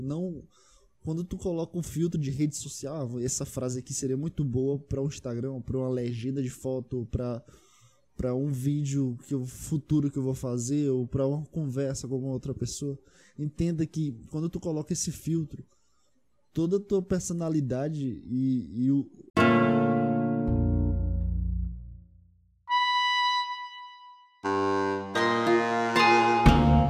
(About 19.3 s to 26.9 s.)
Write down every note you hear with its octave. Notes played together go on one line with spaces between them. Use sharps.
A#2 D3 A3 A#3 C#4 F4
A#1 F2
B5
G2
A#2 D#5 C6
F4
G#4 A5 A#5 C6
D2 A#3 C4